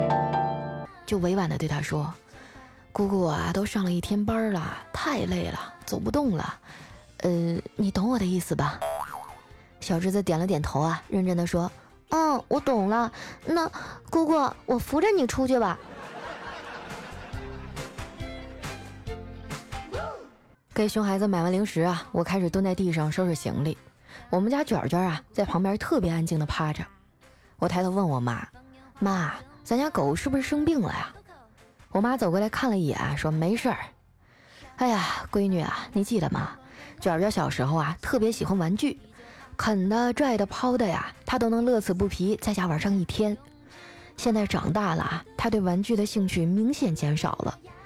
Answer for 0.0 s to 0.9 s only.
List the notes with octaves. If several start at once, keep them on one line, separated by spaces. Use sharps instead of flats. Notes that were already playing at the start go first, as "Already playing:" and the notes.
Already playing: D#2 D3 F3 D5 E5
G5 A5
G5 A5